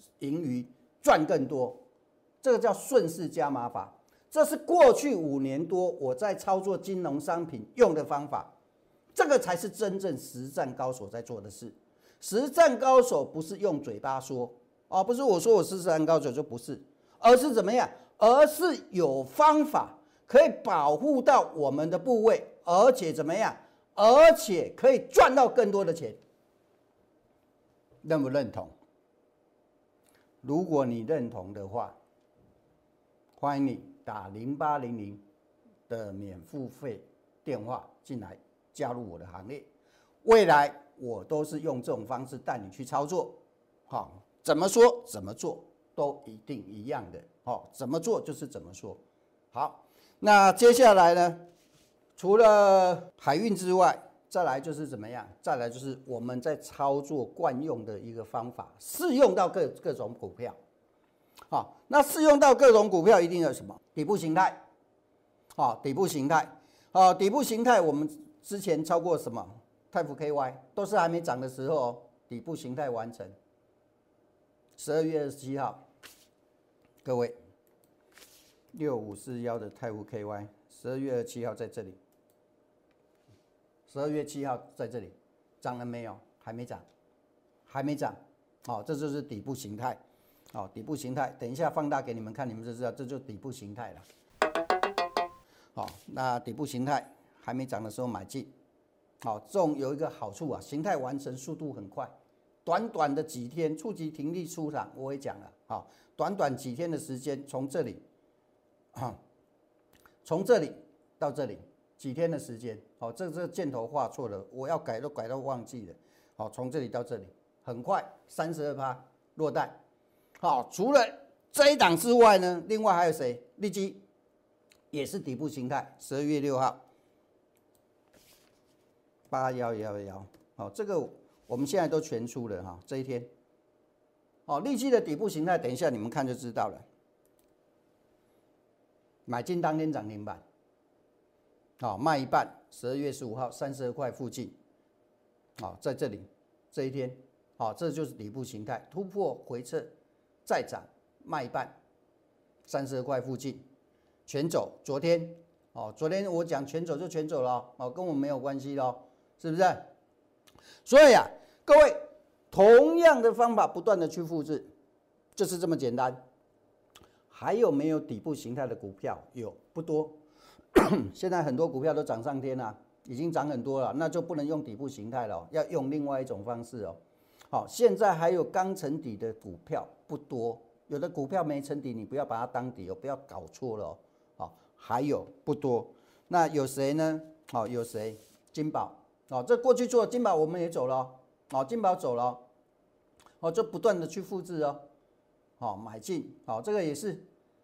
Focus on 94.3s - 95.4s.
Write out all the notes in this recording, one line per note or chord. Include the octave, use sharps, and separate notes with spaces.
D#3
E3
F#3
G3
F3
F3